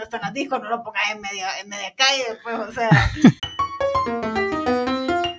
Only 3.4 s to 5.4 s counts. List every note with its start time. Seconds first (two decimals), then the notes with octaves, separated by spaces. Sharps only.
3.43 F#7
3.59 C#6
3.80 C#5
3.95 C6
4.06 A#3
4.23 A3
4.36 G4
4.52 D#4
4.66 B3
4.87 C4
5.08 F4
5.24 F7